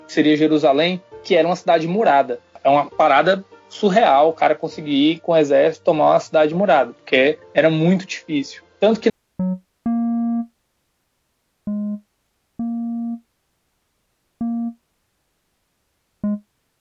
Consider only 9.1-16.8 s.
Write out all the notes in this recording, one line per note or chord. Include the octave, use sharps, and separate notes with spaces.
F#3
A#3
G#3
A#3
A#3
G#3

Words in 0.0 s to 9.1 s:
seria Jerusalém, que era uma cidade murada. É uma parada surreal o cara conseguir ir com o exército tomar uma cidade murada, porque era muito difícil. Tanto que